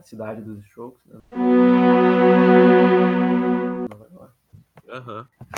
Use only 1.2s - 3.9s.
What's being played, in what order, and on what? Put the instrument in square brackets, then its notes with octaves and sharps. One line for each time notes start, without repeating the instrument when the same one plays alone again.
[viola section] F#3 B3